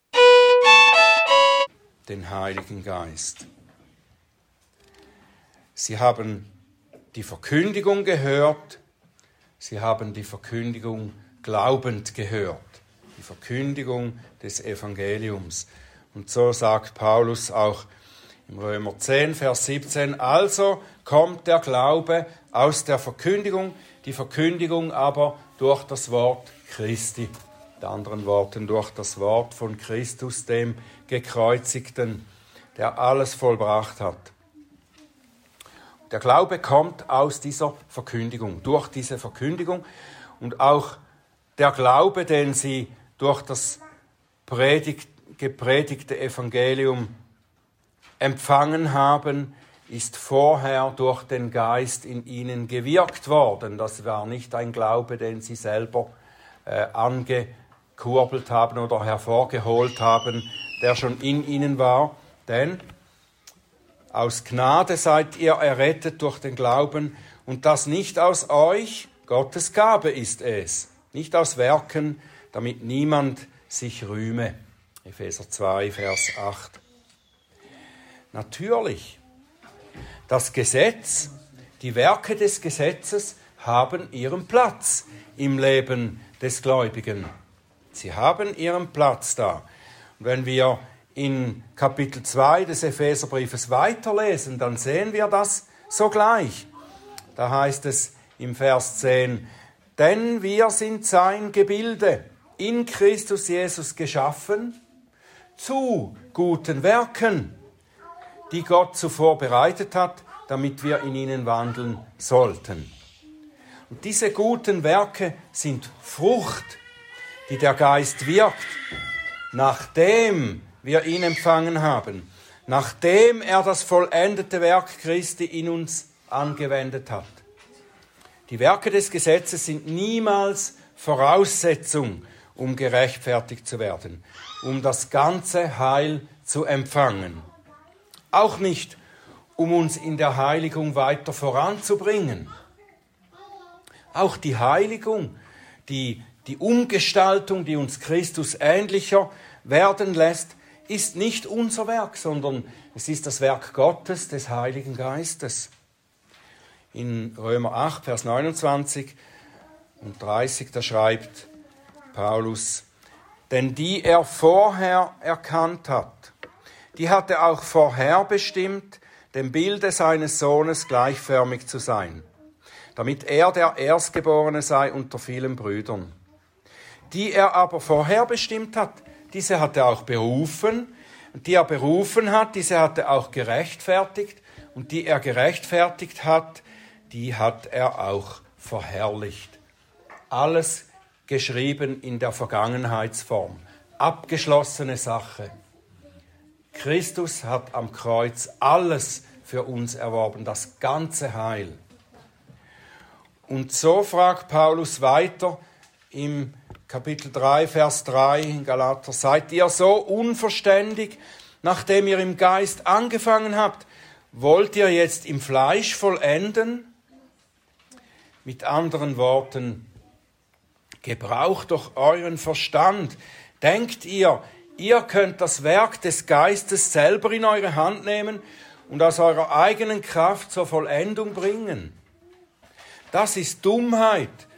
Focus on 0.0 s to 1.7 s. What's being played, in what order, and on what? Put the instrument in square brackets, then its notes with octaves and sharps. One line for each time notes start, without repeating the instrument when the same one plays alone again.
[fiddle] B4
A5 C#6
E5 A5
C#5 B5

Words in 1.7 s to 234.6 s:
den Heiligen Geist. Sie haben die Verkündigung gehört, sie haben die Verkündigung glaubend gehört, die Verkündigung des Evangeliums. Und so sagt Paulus auch im Römer 10, Vers 17, also kommt der Glaube aus der Verkündigung, die Verkündigung aber durch das Wort Christi. Mit anderen Worten, durch das Wort von Christus, dem Gekreuzigten, der alles vollbracht hat. Der Glaube kommt aus dieser Verkündigung, durch diese Verkündigung und auch der Glaube, den sie durch das predigt, gepredigte Evangelium empfangen haben, ist vorher durch den Geist in ihnen gewirkt worden. Das war nicht ein Glaube, den sie selber äh, angekurbelt haben oder hervorgeholt haben, der schon in ihnen war. Denn aus Gnade seid ihr errettet durch den Glauben und das nicht aus euch, Gottes Gabe ist es, nicht aus Werken, damit niemand sich rühme. Epheser 2, Vers 8. Natürlich, das Gesetz, die Werke des Gesetzes haben ihren Platz im Leben des Gläubigen. Sie haben ihren Platz da. Und wenn wir in Kapitel 2 des Epheserbriefes weiterlesen, dann sehen wir das sogleich. Da heißt es im Vers 10, denn wir sind sein Gebilde, in Christus Jesus geschaffen, zu guten Werken, die Gott zuvor bereitet hat, damit wir in ihnen wandeln sollten. Und diese guten Werke sind Frucht, die der Geist wirkt, nachdem wir ihn empfangen haben, nachdem er das vollendete Werk Christi in uns angewendet hat. Die Werke des Gesetzes sind niemals Voraussetzung, um gerechtfertigt zu werden, um das ganze Heil zu empfangen. Auch nicht, um uns in der Heiligung weiter voranzubringen. Auch die Heiligung, die, die Umgestaltung, die uns Christus ähnlicher werden lässt, ist nicht unser Werk, sondern es ist das Werk Gottes, des Heiligen Geistes. In Römer 8, Vers 29 und 30, da schreibt Paulus, denn die er vorher erkannt hat, die hatte auch vorherbestimmt, dem Bilde seines Sohnes gleichförmig zu sein, damit er der Erstgeborene sei unter vielen Brüdern. Die er aber vorherbestimmt hat, diese hat er auch berufen, die er berufen hat, diese hat er auch gerechtfertigt, und die er gerechtfertigt hat, die hat er auch verherrlicht. Alles geschrieben in der Vergangenheitsform. Abgeschlossene Sache. Christus hat am Kreuz alles für uns erworben, das ganze Heil. Und so fragt Paulus weiter im Kapitel 3, Vers 3 in Galater, seid ihr so unverständig, nachdem ihr im Geist angefangen habt, wollt ihr jetzt im Fleisch vollenden? Mit anderen Worten, gebraucht doch euren Verstand. Denkt ihr, ihr könnt das Werk des Geistes selber in eure Hand nehmen und aus eurer eigenen Kraft zur Vollendung bringen? Das ist Dummheit,